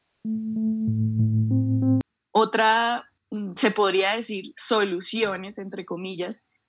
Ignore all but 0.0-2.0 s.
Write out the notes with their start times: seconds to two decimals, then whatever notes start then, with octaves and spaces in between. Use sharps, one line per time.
0.25 A3
0.56 A3
0.88 A2
1.19 A2
1.51 C4
1.82 C4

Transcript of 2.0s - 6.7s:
Otra, mm, se podría decir, soluciones, entre comillas,